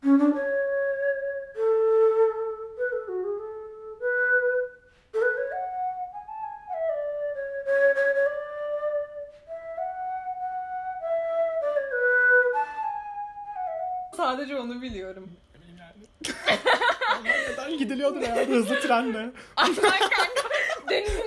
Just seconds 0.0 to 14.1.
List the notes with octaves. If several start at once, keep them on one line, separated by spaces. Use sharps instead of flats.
C#4
D4
C#5
A4
B4
A4
F#4
G#4
A4
B4
A4
B4
C#5
F#5
G#5
A5
G#5
F#5
E5
D5
C#5
C#5
C#5
C#5
D5
E5
F#5
F#5
E5
D5
C#5
B4
A5
G#5
G#5
F#5
E5
F#5